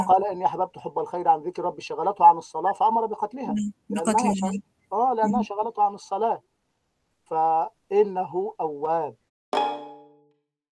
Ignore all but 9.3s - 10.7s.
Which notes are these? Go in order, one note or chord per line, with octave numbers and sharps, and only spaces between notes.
D3 A#4 G#5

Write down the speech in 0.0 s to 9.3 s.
فقال إني أحببت حب الخير عن ذكر ربي شغلته عن الصلاة فأمر بقتلها. نعم. لأنها بقتله شغ... آه لأنها شغلته عن الصلاة. فإنه أواب